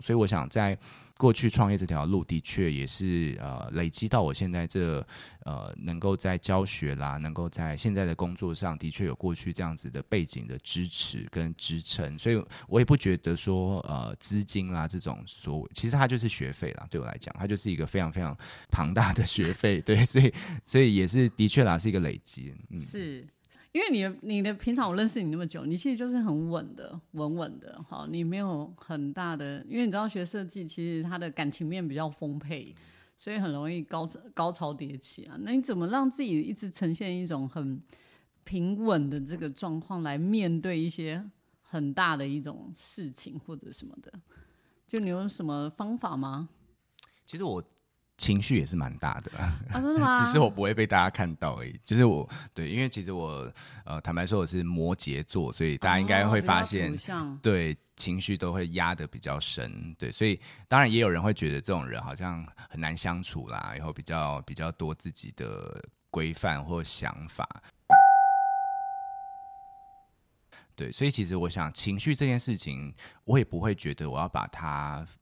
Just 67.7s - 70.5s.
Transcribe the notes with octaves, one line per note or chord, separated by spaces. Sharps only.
F#5 G5 F#6